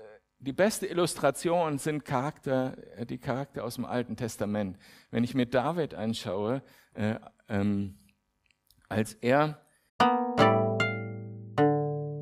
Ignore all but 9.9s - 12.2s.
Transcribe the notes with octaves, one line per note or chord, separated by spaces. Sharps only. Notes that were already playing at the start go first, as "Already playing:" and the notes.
A#3 B3
A2 G3 E4 D5
F5
D3